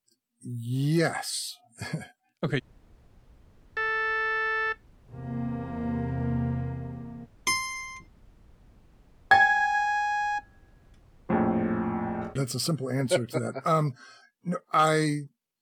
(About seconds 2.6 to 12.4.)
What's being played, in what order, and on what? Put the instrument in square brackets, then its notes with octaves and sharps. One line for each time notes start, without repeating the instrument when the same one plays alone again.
[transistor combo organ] A4
[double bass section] E2 C3 A#3
[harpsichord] C6
[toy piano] G5 [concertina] G#5 [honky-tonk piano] G#6
[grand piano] A#1 F2 A2 F3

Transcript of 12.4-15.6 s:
that's a simple answer to that. Um, no, I